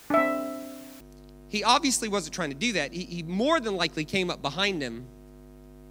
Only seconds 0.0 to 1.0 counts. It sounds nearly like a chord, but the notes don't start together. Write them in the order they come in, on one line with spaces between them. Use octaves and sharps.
D4 E5 C4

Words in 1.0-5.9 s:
He obviously wasn't trying to do that. He, he more than likely came up behind him